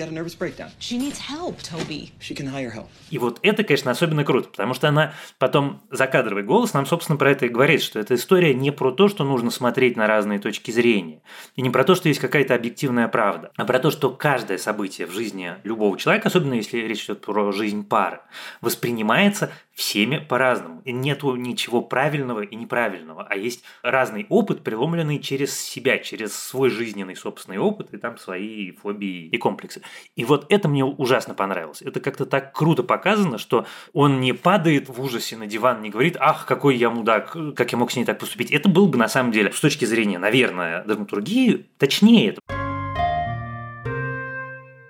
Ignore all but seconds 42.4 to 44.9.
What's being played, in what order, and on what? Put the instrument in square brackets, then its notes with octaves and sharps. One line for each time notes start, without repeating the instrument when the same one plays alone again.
[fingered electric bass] G1 [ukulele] C#4 C#5 [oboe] C6
[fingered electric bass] D#2 [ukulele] D#5 F5
[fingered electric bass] A#2 [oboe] D5
[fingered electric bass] C3 [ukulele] A#4 [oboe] C5